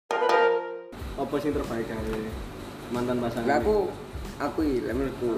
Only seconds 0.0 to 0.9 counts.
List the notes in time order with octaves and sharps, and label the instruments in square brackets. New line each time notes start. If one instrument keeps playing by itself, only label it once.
[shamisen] F3 [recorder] A#4
[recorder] B4
[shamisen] F3 [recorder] A#4